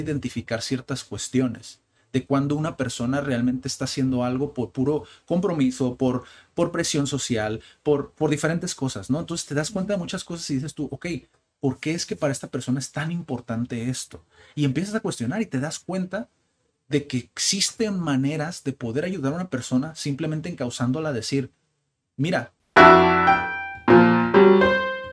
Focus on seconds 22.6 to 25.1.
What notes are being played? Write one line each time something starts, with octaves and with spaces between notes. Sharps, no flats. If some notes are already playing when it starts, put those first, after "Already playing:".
F2 D4 E4 F#4 F#6
G5
A#2 F3
F#3 G3
C5